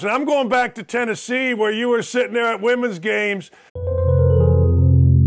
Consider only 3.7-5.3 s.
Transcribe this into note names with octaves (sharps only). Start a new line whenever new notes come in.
F2 B4
C5
F2
C5
C3 B4
F2 A#4
E3 A4
G#4
F2
F2
C3
C3
G#3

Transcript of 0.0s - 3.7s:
And I'm going back to Tennessee where you were sitting there at women's games,